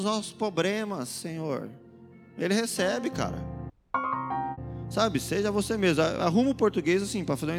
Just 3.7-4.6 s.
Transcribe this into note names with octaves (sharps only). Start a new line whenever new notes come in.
C4 C#6 F6
C6 D#6
C3 A#5 C#6
C#2 G5 A#5